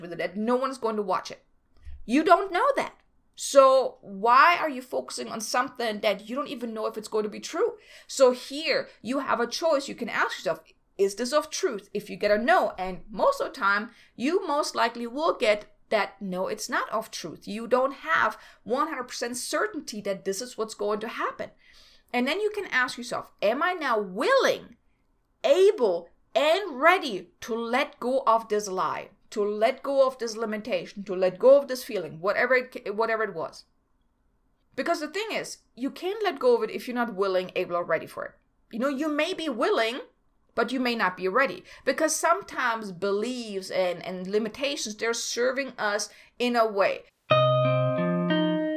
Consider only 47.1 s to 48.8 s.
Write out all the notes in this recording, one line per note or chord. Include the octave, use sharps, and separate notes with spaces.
C3 D#5
C4
F3
D#4